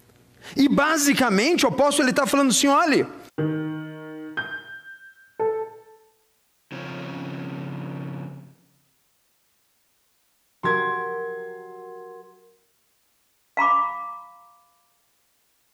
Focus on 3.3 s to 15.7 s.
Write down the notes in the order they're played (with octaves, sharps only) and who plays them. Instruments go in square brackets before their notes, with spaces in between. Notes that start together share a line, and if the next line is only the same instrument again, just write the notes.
[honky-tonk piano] D#3
G6
A4
[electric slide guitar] C#3 F3 C4 C#4
[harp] F#3 G4 A#4 [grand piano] C6 G#6
[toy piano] F5 A#5 B5 D6